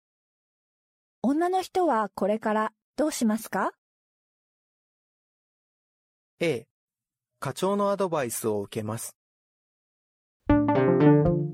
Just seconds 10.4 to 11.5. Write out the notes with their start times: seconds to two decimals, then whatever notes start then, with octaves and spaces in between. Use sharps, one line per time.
10.49 A2 D4
10.68 D4
10.75 C3
10.88 F3
11.00 D3
11.06 D4
11.25 D3 F3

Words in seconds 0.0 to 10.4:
女の人はこれからどうしますか？A、課長のアドバイスを受けます。